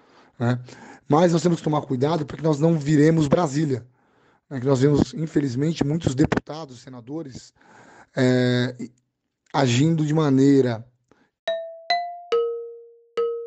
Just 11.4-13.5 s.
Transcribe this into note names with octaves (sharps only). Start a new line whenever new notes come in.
E5
F5
A#4
A#4